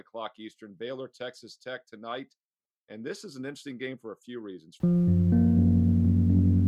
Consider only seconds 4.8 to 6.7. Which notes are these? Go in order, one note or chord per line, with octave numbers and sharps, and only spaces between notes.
F3
F#2
A#3
F#2
F#2
F#2
F#2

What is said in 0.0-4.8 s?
o'clock Eastern, Baylor, Texas Tech tonight. And this is an interesting game for a few reasons.